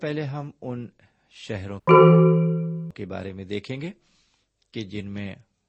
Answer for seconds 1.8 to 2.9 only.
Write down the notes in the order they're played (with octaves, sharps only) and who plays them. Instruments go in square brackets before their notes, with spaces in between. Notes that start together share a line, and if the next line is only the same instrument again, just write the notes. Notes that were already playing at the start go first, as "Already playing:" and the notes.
[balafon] E3 F#4 A4